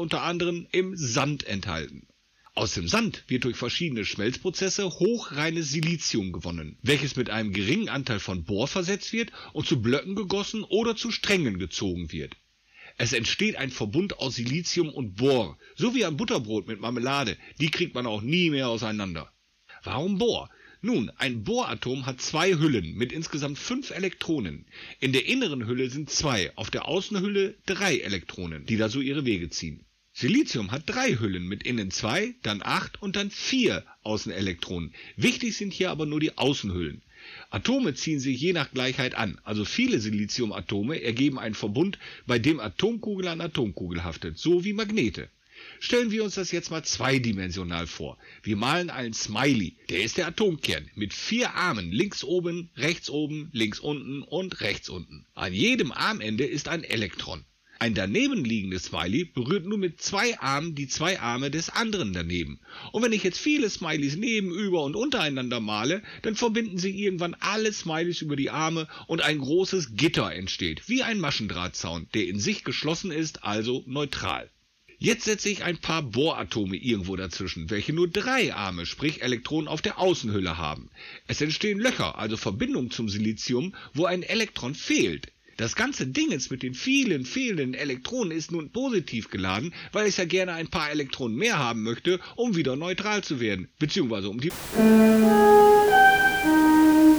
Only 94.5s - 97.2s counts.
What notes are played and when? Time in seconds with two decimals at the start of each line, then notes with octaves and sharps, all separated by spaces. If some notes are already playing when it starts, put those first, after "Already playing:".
94.74 A3
95.25 G#4
95.91 G5
96.44 D#4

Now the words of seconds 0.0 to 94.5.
unter anderem im Sand enthalten. Aus dem Sand wird durch verschiedene Schmelzprozesse hochreines Silizium gewonnen, welches mit einem geringen Anteil von Bohr versetzt wird und zu Blöcken gegossen oder zu Strängen gezogen wird. Es entsteht ein Verbund aus Silizium und Bohr, so wie ein Butterbrot mit Marmelade, die kriegt man auch nie mehr auseinander. Warum Bohr? Nun, ein Bohratom hat zwei Hüllen mit insgesamt fünf Elektronen. In der inneren Hülle sind zwei, auf der Außenhülle drei Elektronen, die da so ihre Wege ziehen. Silizium hat drei Hüllen mit innen zwei, dann acht und dann vier Außenelektronen. Wichtig sind hier aber nur die Außenhüllen. Atome ziehen sich je nach Gleichheit an, also viele Siliziumatome ergeben einen Verbund, bei dem Atomkugel an Atomkugel haftet, so wie Magnete. Stellen wir uns das jetzt mal zweidimensional vor. Wir malen einen Smiley, der ist der Atomkern, mit vier Armen, links oben, rechts oben, links unten und rechts unten. An jedem Armende ist ein Elektron. Ein daneben liegendes Smiley berührt nun mit zwei Armen die zwei Arme des anderen daneben. Und wenn ich jetzt viele Smileys neben, über und untereinander male, dann verbinden sich irgendwann alle Smileys über die Arme und ein großes Gitter entsteht, wie ein Maschendrahtzaun, der in sich geschlossen ist, also neutral. Jetzt setze ich ein paar Bohratome irgendwo dazwischen, welche nur drei Arme, sprich Elektronen auf der Außenhülle haben. Es entstehen Löcher, also Verbindungen zum Silizium, wo ein Elektron fehlt. Das ganze Dingens mit den vielen fehlenden Elektronen ist nun positiv geladen, weil ich ja gerne ein paar Elektronen mehr haben möchte, um wieder neutral zu werden, beziehungsweise um die